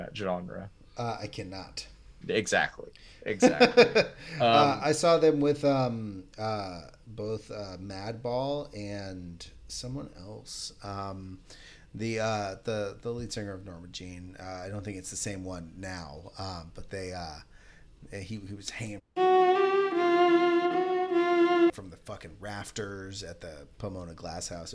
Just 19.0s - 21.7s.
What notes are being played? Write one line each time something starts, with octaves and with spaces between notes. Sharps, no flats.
F#4
G4
F4
F#4
F4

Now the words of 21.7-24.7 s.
from the fucking rafters at the Pomona Glass House.